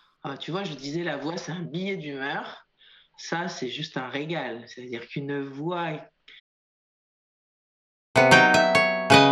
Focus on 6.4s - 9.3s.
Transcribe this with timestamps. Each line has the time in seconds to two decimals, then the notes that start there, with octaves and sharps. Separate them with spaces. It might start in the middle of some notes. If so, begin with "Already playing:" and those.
8.16 C3 B3
8.31 F#3 D#4 G5
8.54 E5
8.75 C#5
9.10 C#3 B4 D#5